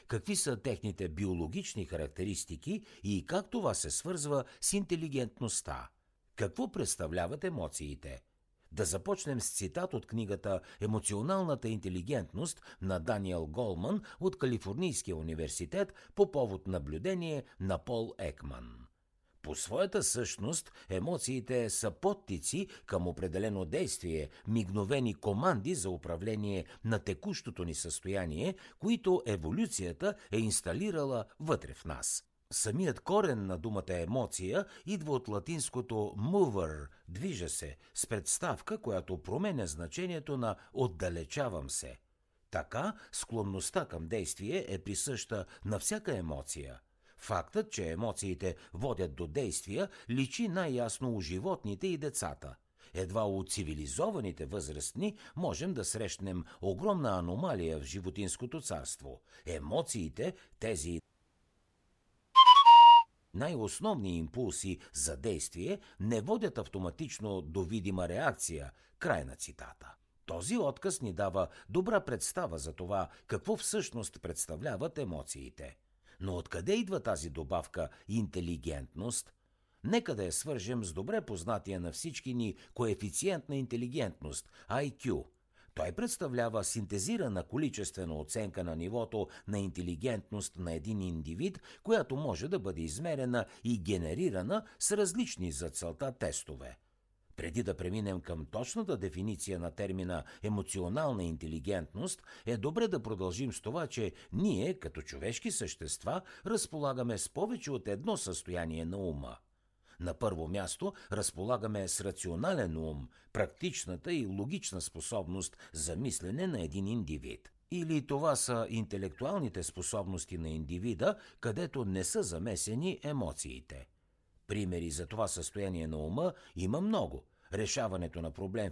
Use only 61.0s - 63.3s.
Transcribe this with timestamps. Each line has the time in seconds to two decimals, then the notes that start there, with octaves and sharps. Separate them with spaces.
62.36 C6
62.45 B5
62.55 C#6
62.64 A#5